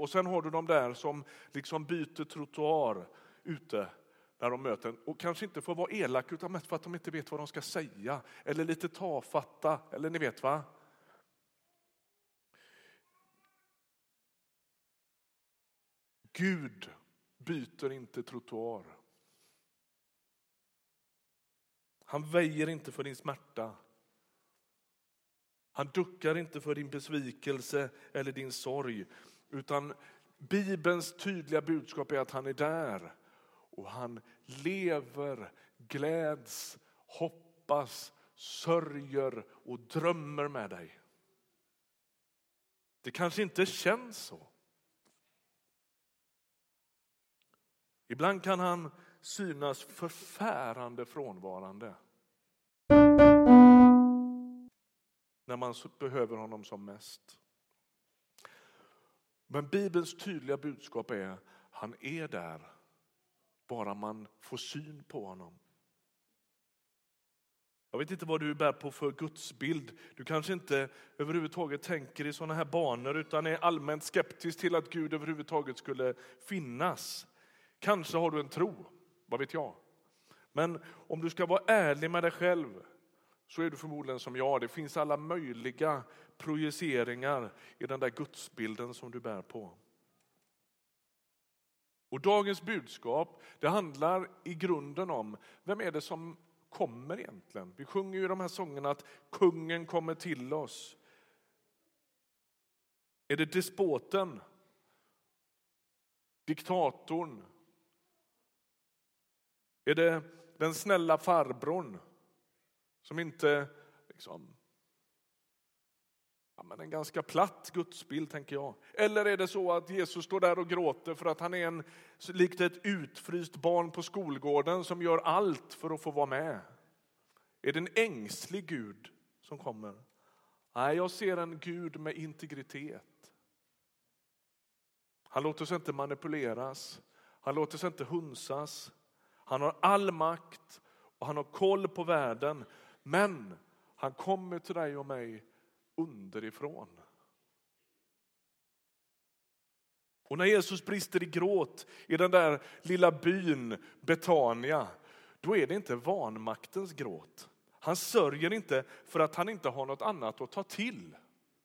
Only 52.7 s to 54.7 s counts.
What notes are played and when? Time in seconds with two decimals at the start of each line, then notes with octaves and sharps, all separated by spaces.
52.90 D4
53.19 D4
53.47 B3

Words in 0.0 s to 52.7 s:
Och sen har du de där som liksom byter trottoar ute när de möter en och kanske inte får vara elaka utan mest för att de inte vet vad de ska säga eller lite tafatta eller ni vet va. Gud byter inte trottoar. Han väjer inte för din smärta. Han duckar inte för din besvikelse eller din sorg. Utan Bibelns tydliga budskap är att han är där och han lever, gläds, hoppas, sörjer och drömmer med dig. Det kanske inte känns så. Ibland kan han synas förfärande frånvarande